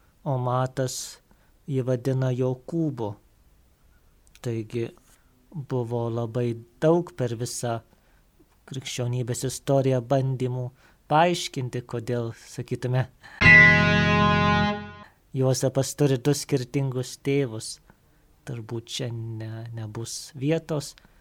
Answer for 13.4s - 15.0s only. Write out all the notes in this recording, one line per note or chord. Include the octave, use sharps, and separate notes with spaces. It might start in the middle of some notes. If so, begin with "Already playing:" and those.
F#1 B2 E3 G#3 B6 C7